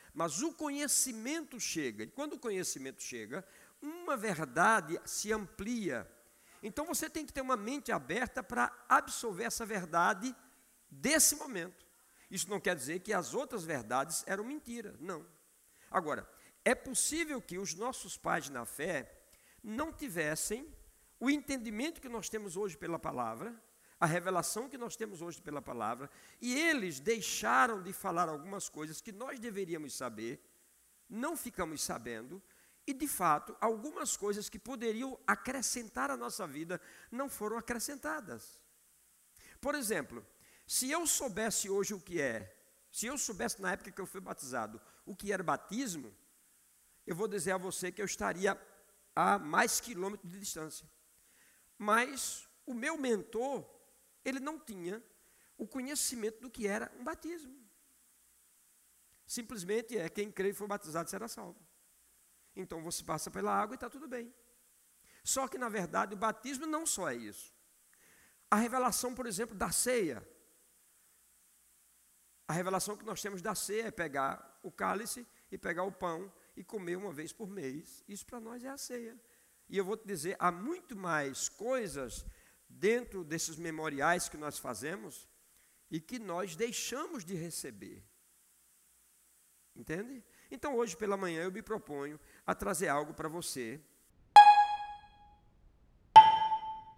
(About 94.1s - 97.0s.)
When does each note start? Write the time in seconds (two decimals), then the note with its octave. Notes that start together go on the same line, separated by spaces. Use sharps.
94.36 G#5
96.16 A5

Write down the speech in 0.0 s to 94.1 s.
Mas o conhecimento chega, e quando o conhecimento chega, uma verdade se amplia. Então você tem que ter uma mente aberta para absorver essa verdade desse momento. Isso não quer dizer que as outras verdades eram mentira, não. Agora, é possível que os nossos pais na fé não tivessem o entendimento que nós temos hoje pela palavra, a revelação que nós temos hoje pela palavra, e eles deixaram de falar algumas coisas que nós deveríamos saber, não ficamos sabendo, e de fato, algumas coisas que poderiam acrescentar à nossa vida não foram acrescentadas. Por exemplo, se eu soubesse hoje o que é, se eu soubesse na época que eu fui batizado o que era batismo, eu vou dizer a você que eu estaria a mais quilômetros de distância. Mas o meu mentor, ele não tinha o conhecimento do que era um batismo. Simplesmente é quem crê e foi batizado será salvo. Então você passa pela água e está tudo bem. Só que, na verdade, o batismo não só é isso. A revelação, por exemplo, da ceia. A revelação que nós temos da ceia é pegar o cálice e pegar o pão e comer uma vez por mês. Isso para nós é a ceia. E eu vou te dizer, há muito mais coisas dentro desses memoriais que nós fazemos e que nós deixamos de receber. Entende? Então hoje pela manhã eu me proponho a trazer algo para você.